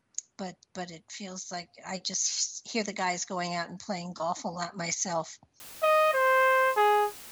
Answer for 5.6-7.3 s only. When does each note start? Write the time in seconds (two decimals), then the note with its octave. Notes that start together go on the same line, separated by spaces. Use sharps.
5.83 D#5
6.14 C5
6.77 G#4